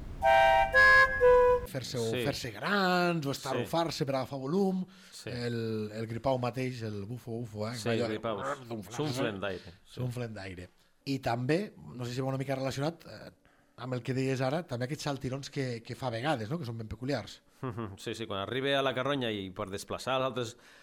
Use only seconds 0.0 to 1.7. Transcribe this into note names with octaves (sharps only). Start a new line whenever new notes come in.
E5 G5 A#5
C5 G#6
B4